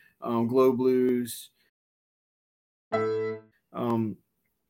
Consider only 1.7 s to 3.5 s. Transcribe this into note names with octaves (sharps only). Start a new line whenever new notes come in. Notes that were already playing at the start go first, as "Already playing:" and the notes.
A2 A3 E5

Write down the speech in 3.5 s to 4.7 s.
Um,